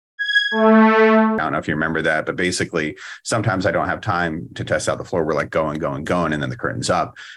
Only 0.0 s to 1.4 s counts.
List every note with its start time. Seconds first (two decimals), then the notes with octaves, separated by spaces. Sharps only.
0.18 G#6
0.51 A3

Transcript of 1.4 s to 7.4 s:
I don't know if you remember that, but basically sometimes I don't have time to test out the floor. We're like going, going, going, and then the curtain's up